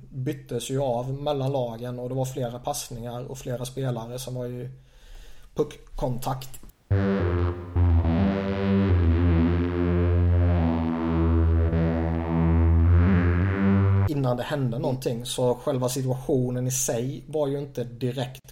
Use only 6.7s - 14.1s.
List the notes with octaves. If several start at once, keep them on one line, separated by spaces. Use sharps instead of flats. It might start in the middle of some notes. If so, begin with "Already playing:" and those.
G2
F2
F2
E2
E2
G2
F2
E2
F2
E2
F2
E2
E2
F2
G2
F2
G2